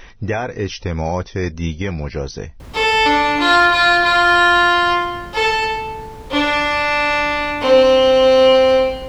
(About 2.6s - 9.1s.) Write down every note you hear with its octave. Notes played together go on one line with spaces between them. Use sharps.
A4
D4
F4
F4
F4
A4
D4
C4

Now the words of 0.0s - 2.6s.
در اجتماعات دیگه مجازه.